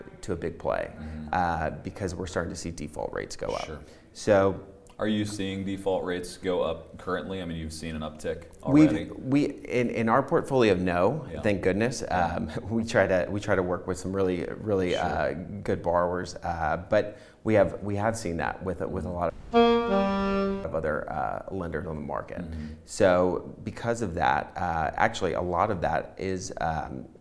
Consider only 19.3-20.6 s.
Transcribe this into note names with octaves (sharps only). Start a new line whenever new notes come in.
A#3
G3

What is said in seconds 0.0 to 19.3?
to a big play uh, because we're starting to see default rates go up. Sure. So Are you seeing default rates go up currently? I mean, you've seen an uptick already. We've, we in, in our portfolio, no, Yeah. thank goodness. Um, we try to we try to work with some really really uh, good borrowers, uh, but we have we have seen that with a- with a lot